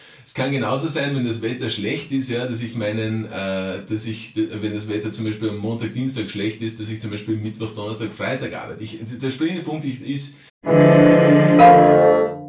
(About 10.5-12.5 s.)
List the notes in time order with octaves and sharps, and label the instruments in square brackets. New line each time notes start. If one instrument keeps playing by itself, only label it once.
[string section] D3 F3 [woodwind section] E3 [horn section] G#3
[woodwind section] F2 [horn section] F#3 G3 A3 [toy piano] A#4 F5 B5